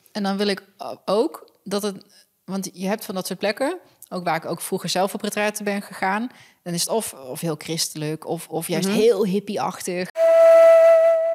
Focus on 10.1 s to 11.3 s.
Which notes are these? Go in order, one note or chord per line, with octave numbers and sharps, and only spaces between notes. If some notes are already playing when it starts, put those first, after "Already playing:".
E5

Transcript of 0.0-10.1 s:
En dan wil ik ook dat het... Want je hebt van dat soort plekken... ook waar ik ook vroeger zelf op retraite ben gegaan... dan is het of, of heel christelijk... of, of juist heel hippie-achtig.